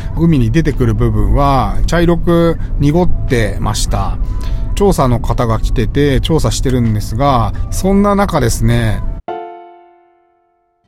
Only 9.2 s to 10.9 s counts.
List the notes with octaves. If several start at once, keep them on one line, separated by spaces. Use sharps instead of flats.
F4 A4 F5 F#5